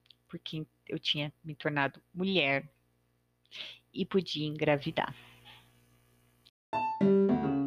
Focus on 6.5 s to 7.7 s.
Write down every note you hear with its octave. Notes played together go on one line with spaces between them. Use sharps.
A5
G3
D2
C#3